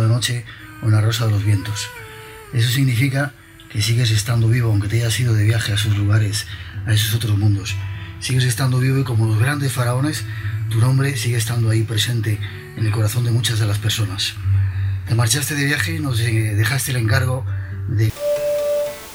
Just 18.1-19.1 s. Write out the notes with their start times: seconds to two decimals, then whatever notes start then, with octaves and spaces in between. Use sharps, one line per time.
18.16 D4
18.36 D3
18.58 D4
18.86 A3